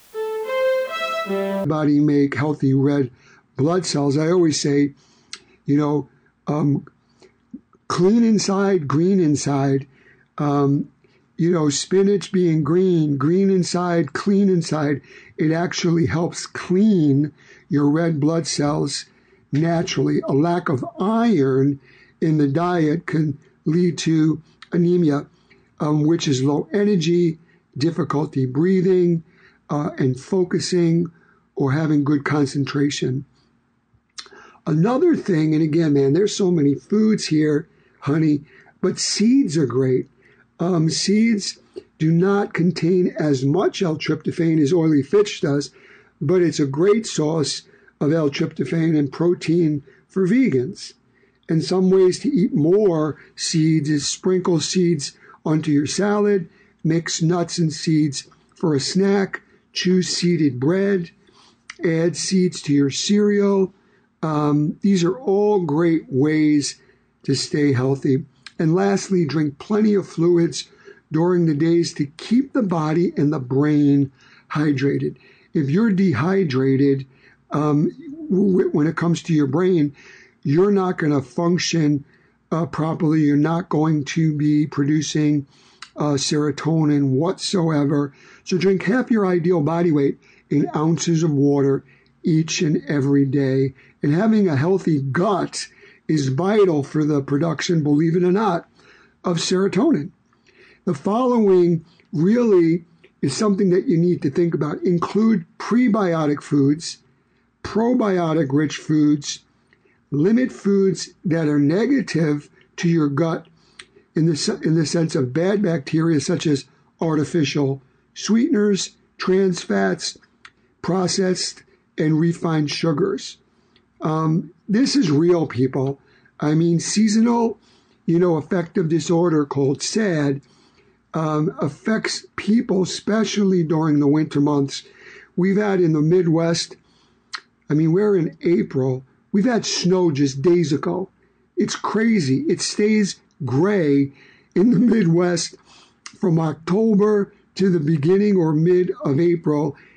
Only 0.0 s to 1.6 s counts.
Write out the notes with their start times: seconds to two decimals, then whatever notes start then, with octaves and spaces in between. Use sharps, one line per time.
0.14 A4
0.45 C5
0.90 E5
1.29 G3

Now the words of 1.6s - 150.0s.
body make healthy red blood cells. I always say, you know, um, clean inside, green inside. Um, you know, spinach being green, green inside, clean inside, it actually helps clean your red blood cells naturally. A lack of iron in the diet can lead to anemia, um, which is low energy, difficulty breathing, uh, and focusing, or having good concentration. Another thing, and again, man, there's so many foods here, honey, but seeds are great. Um, seeds do not contain as much L-tryptophan as oily fish does, but it's a great source of L-tryptophan and protein for vegans. And some ways to eat more seeds is sprinkle seeds onto your salad, mix nuts and seeds for a snack, choose seeded bread, add seeds to your cereal. Um, these are all great ways to stay healthy. And lastly, drink plenty of fluids during the days to keep the body and the brain hydrated. If you're dehydrated, um, w- when it comes to your brain, you're not going to function uh, properly. You're not going to be producing uh, serotonin whatsoever. So drink half your ideal body weight in ounces of water each and every day. And having a healthy gut is vital for the production, believe it or not, of serotonin. The following really is something that you need to think about. Include prebiotic foods, probiotic rich foods, limit foods that are negative to your gut in the, in the sense of bad bacteria such as artificial sweeteners, trans fats, processed and refined sugars. Um, this is real, people. I mean, seasonal, you know, affective disorder called SAD um, affects people, especially during the winter months. We've had in the Midwest, I mean, we're in April. We've had snow just days ago. It's crazy. It stays gray in the Midwest from October to the beginning or mid of April,